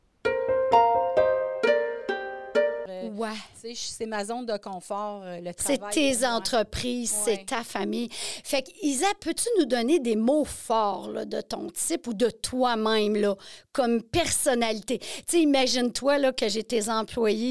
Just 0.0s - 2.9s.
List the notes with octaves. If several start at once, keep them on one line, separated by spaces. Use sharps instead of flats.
A#4 C5
C5
A#4 F5 A#5
C5
G4 C5 D#5
A#4 D5
G4
A#4 D5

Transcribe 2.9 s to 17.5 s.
euh, ouais. tu sais, je- c'est ma zone de confort, euh, le C'est travail. tes pour moi. entreprises, Ouais. c'est ta famille. Fait que, Isa, peux-tu nous donner des mots forts là, de ton type ou de toi-même, là, comme personnalité? Tu sais, imagine-toi là, que j'ai tes employés